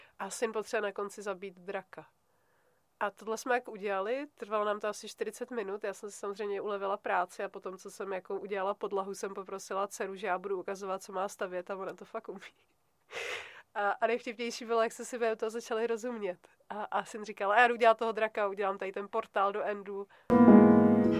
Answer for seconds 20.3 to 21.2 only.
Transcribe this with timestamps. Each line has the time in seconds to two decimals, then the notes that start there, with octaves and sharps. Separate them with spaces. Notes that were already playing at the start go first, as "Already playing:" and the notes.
Already playing: G#2 E3 A#3 B3
20.48 G#2 E3 G#3
21.04 E3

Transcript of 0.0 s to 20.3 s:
a syn potřebuje na konci zabít draka. A tohle jsme jak udělali, trvalo nám to asi 40 minut, já jsem si samozřejmě ulevila práci a potom, co jsem jako udělala podlahu, jsem poprosila dceru, že já budu ukazovat, co má stavět a ona to fakt umí. A, a nejvtipnější bylo, jak se si to začali rozumět. A, a syn říkal, a já jdu dělat toho draka, udělám tady ten portál do Endu,